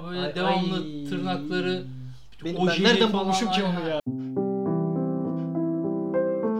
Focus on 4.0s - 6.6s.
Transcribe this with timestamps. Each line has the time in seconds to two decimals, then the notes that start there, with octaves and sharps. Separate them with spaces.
4.06 C3
4.36 G3
4.66 E3
4.96 C4
5.25 E3
5.55 E4
5.84 G3
6.14 C5
6.43 A3